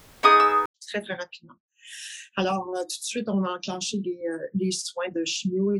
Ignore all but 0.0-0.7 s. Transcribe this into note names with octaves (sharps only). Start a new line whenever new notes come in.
B3 D#4 G#4 D#6
E6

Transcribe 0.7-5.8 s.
très, très rapidement. Alors, euh, tout de suite, on a enclenché les, euh, les soins de chimio et